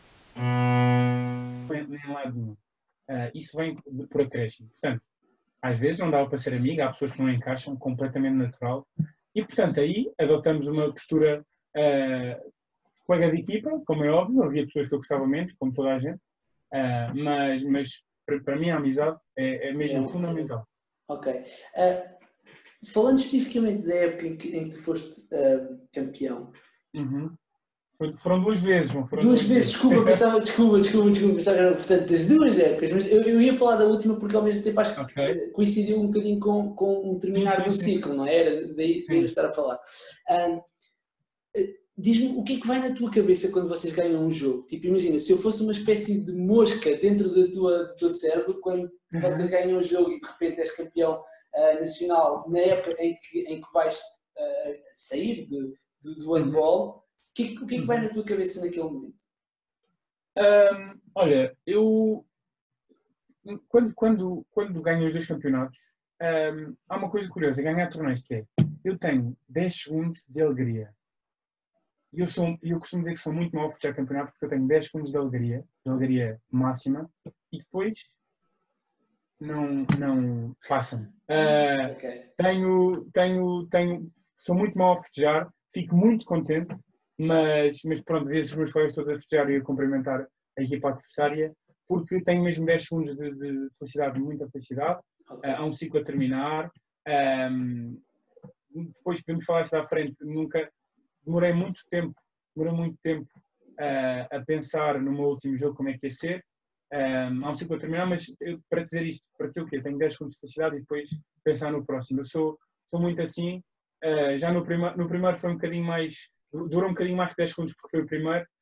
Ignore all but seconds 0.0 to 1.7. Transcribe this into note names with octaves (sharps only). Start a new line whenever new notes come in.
B2 B3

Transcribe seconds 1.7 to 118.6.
nem, nem lado nenhum. Uh, isso vem por acréscimo. Portanto, às vezes não dá para ser amigo, há pessoas que não encaixam, completamente natural. E portanto aí adotamos uma postura uh, colega de equipa, como é óbvio, havia pessoas que eu gostava menos, como toda a gente, uh, mas, mas para, mim a amizade é, é mesmo é, fundamental. Ok. Uh, falando especificamente da época em que, em que tu foste uh, campeão. Uhum. Foram duas vezes, foram duas, duas vezes, desculpa, pensava, desculpa, desculpa, desculpa, pensava que eram, portanto, das duas épocas, mas eu, eu, ia falar da última porque ao mesmo tempo acho que okay. coincidiu um bocadinho com, com um terminar sim, sim, do ciclo, sim. não é? Era daí, daí estar a falar. Uh, Diz-me o que é que vai na tua cabeça quando vocês ganham um jogo? Tipo, imagina, se eu fosse uma espécie de mosca dentro da tua, do teu cérebro, quando uhum. vocês ganham um jogo e de repente és campeão uh, nacional na época em que, em que vais uh, sair de, de, do handball, o que, o que é que vai na tua cabeça naquele momento? Um, olha, eu quando, quando, quando ganho os dois campeonatos, um, há uma coisa curiosa, ganhar torneios que é, eu tenho 10 segundos de alegria. E eu, sou, eu costumo dizer que sou muito mau a fechar campeonato porque eu tenho 10 segundos de alegria, de alegria máxima, e depois não, não passam. Uh, okay. tenho, tenho, tenho, sou muito mau a festejar, fico muito contente, mas, mas pronto, vezes os meus colegas todos a festejar e a cumprimentar a equipa adversária, porque tenho mesmo 10 segundos de, de felicidade, muita felicidade. Okay. Uh, há um ciclo a terminar. Um, depois podemos falar isso à frente. Nunca demorei muito tempo, demorei muito tempo uh, a pensar no meu último jogo como é que ia ser. Um, há um ciclo a terminar, mas eu, para dizer isto, para dizer o quê? Tenho 10 segundos de felicidade e depois pensar no próximo. Eu sou, sou muito assim. Uh, já no, prima, no primeiro foi um bocadinho mais. Durou um bocadinho mais que 10 segundos porque foi o primeiro,